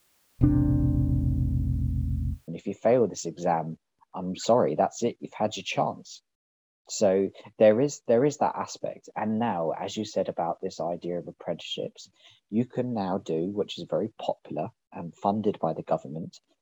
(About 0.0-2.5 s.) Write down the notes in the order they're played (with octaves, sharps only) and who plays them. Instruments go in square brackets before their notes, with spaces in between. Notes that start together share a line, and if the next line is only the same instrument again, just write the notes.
[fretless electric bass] E1 A1 C3 D4